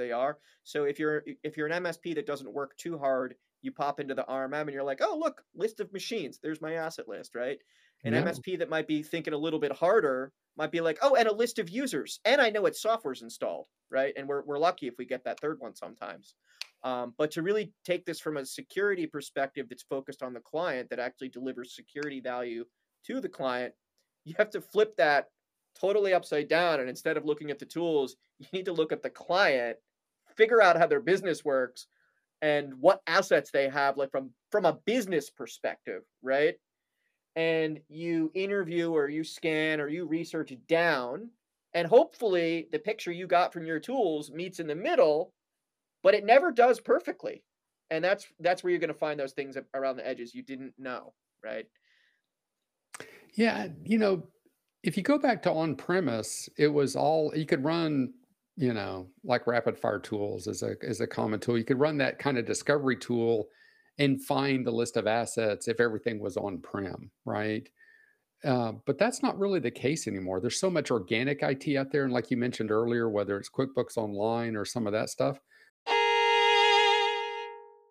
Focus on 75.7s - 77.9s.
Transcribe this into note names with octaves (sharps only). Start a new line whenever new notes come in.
G#4 A#4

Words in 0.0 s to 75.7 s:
they are. So if you're if you're an MSP that doesn't work too hard, you pop into the RMM and you're like, oh look, list of machines. There's my asset list, right? An yeah. MSP that might be thinking a little bit harder might be like, oh, and a list of users, and I know its software's installed, right? And we're we're lucky if we get that third one sometimes. Um, but to really take this from a security perspective that's focused on the client, that actually delivers security value to the client, you have to flip that totally upside down. And instead of looking at the tools, you need to look at the client, figure out how their business works, and what assets they have, like from from a business perspective, right? And you interview or you scan or you research down, and hopefully the picture you got from your tools meets in the middle but it never does perfectly. And that's that's where you're going to find those things around the edges you didn't know right? Yeah you know if you go back to on premise it was all you could run you know like RapidFire Tools as a as a common tool. You could run that kind of discovery tool and find the list of assets if everything was on prem right uh, but that's not really the case anymore. There's so much organic IT out there. And like you mentioned earlier, whether it's QuickBooks Online or some of that stuff,